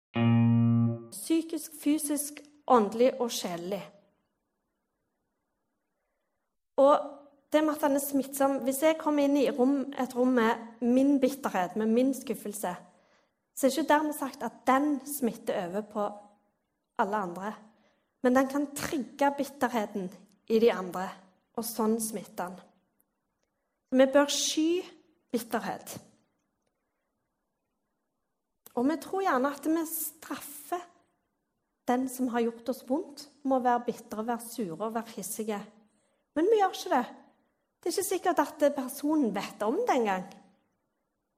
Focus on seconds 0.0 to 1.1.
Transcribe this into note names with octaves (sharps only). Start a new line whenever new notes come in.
A#2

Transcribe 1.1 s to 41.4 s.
psykisk, fysisk, åndelig og sjelelig. Og det med at han er smittsom Hvis jeg kommer inn i rom, et rom med min bitterhet, med min skuffelse, så er det ikke dermed sagt at den smitter over på alle andre. Men den kan trigge bitterheten i de andre, og sånn smitter den. Vi bør sky bitterhet. Og vi tror gjerne at vi straffer den som har gjort oss vondt, med å være bitre, være sure og være hissige. Men vi gjør ikke det. Det er ikke sikkert at personen vet om det engang.